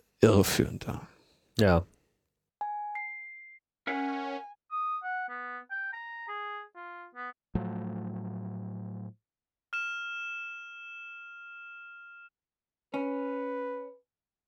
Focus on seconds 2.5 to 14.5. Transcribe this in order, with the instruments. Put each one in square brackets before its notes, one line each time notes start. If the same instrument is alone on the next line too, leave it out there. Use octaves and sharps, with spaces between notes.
[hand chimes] G#5
C7
[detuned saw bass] C#4 [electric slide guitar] A#4 E5 F#5 [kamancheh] G#5
[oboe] D#6
F#5
B3
G5
A#5
G#4
F4
B3
[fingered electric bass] A2 F3 F#3 A3
[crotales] F6 E7
[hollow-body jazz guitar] C#4 [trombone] B4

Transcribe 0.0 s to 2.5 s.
irreführend da. Ja.